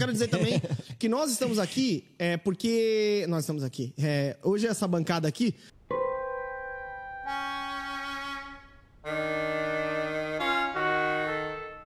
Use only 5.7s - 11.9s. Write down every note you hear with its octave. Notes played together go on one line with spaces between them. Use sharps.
B4 C5 G5 C6 C#6
C#4 G#5
D#3 D4
C#4 F4
D#3 F#4
A4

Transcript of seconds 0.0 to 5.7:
quero dizer também que nós estamos aqui é, porque. Nós estamos aqui. É, hoje essa bancada aqui,